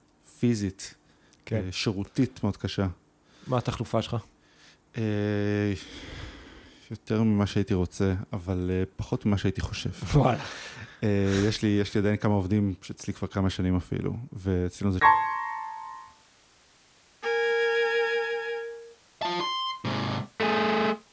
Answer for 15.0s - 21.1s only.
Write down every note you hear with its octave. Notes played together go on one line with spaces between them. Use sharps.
A5 A#5 C6 C#6 G#6 A#6
A#4 G#5
F4 A5
C6
G#2 C3
A3 G#4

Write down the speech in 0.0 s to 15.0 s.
פיזית, כן. אה, שירותית מאוד קשה. מה התחלופה שלך? יותר ממה שהייתי רוצה, אבל פחות ממה שהייתי חושב. וואלה. אה, יש לי, יש לי עדיין כמה עובדים שאצלי כבר כמה שנים אפילו, ואצלנו זה